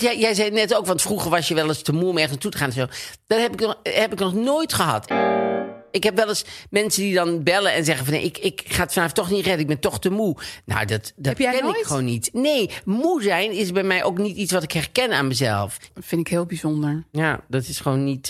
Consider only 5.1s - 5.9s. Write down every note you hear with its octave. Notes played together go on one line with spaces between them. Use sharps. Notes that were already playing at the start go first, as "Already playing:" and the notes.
Already playing: A2 G3 A#3 C#4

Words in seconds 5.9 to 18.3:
Ik heb wel eens mensen die dan bellen en zeggen van... nee, ik, ik ga het vanavond toch niet redden, ik ben toch te moe. Nou, dat, dat ken nooit? ik gewoon niet. Nee, moe zijn is bij mij ook niet iets wat ik herken aan mezelf. Dat vind ik heel bijzonder. Ja, dat is gewoon niet.